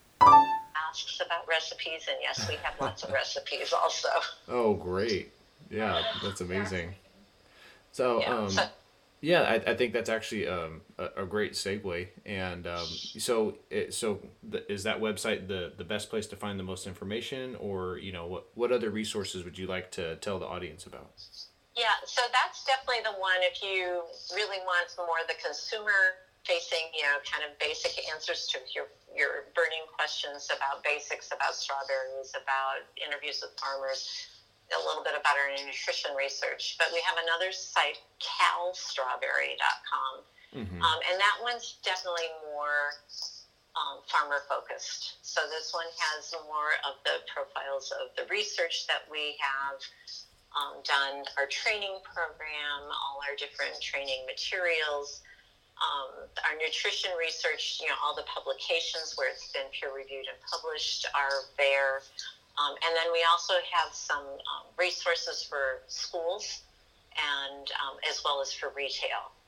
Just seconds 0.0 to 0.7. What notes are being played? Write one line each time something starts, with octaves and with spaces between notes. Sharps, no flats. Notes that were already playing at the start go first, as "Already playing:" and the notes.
B5
D6
A5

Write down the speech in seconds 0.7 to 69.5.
asks about recipes, and yes, we have lots of recipes also. Oh, great. Yeah, that's amazing. So, Yeah. um, So- yeah, I, I think that's actually um, a, a great segue. And um, so, it, so the, is that website the, the best place to find the most information, or you know, what what other resources would you like to tell the audience about? Yeah, so that's definitely the one if you really want more of the consumer facing, you know, kind of basic answers to your your burning questions about basics about strawberries, about interviews with farmers, a little bit about our nutrition research. But we have another site, calstrawberry.com. Mm-hmm. Um, and that one's definitely more um, farmer focused. So this one has more of the profiles of the research that we have um, done, our training program, all our different training materials. Um, our nutrition research, you know, all the publications where it's been peer reviewed and published are there. Um, and then we also have some um, resources for schools and um, as well as for retail